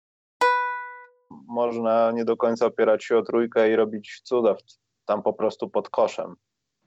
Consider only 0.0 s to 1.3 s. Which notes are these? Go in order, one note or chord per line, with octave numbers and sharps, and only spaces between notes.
B4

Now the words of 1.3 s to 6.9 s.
można nie do końca opierać się o trójkę i robić cuda tam po prostu pod koszem.